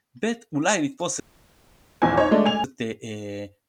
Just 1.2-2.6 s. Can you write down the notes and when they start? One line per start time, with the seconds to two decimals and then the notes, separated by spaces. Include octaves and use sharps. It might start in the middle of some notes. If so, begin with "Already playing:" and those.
2.02 A#1 E2 C4 G#5
2.17 D#4 C5 C#5
2.31 G#3 A3 D4 D5
2.46 G#5 F7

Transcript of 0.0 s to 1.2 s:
ב' אולי לתפוס